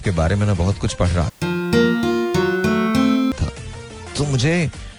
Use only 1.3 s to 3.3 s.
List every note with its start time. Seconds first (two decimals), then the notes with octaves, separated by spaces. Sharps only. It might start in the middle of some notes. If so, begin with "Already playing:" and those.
1.42 F3
1.73 A#3
2.03 F4
2.34 F#3
2.64 A3
2.95 C4